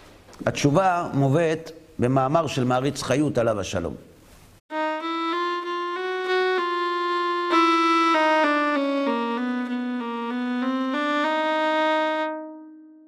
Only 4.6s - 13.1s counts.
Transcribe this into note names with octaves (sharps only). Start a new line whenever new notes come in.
D#4
E4
F4
F4
F#4
F#4
F4
E4
D#4
D4
C#4
A#3
B3
B3
A#3
B3
C4
D4
D#4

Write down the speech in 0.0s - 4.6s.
התשובה מובאת במאמר של מעריץ חיות עליו השלום.